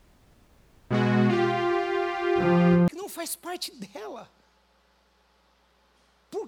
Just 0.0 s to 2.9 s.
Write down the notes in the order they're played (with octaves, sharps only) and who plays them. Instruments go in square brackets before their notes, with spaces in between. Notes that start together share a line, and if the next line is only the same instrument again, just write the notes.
[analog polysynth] B2 G#3 F#4
F4 G4
[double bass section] F3